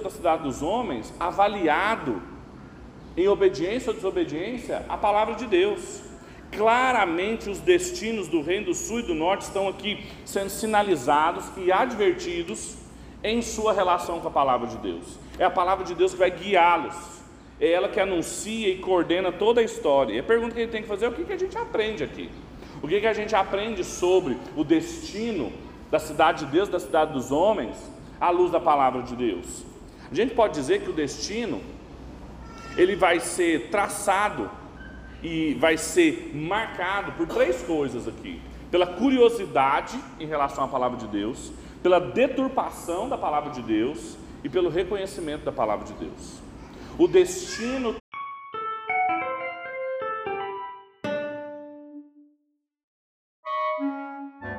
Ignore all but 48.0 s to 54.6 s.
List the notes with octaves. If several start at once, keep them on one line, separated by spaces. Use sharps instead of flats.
C#6
A4
F#5
E4
C5
F5
C5
A4
G4
B5
D4
D#5 B5 C#6
C#4
D2 G2 G3 A3 B3 A5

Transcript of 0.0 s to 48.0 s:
da cidade dos homens, avaliado em obediência ou desobediência à palavra de Deus. Claramente os destinos do reino do sul e do norte estão aqui sendo sinalizados e advertidos em sua relação com a palavra de Deus. É a palavra de Deus que vai guiá-los. É ela que anuncia e coordena toda a história. E a pergunta que a gente tem que fazer é o que, que a gente aprende aqui? O que a gente aprende sobre o destino da cidade de Deus, da cidade dos homens, à luz da palavra de Deus? A gente pode dizer que o destino ele vai ser traçado e vai ser marcado por três coisas aqui: pela curiosidade em relação à palavra de Deus, pela deturpação da palavra de Deus e pelo reconhecimento da palavra de Deus. O destino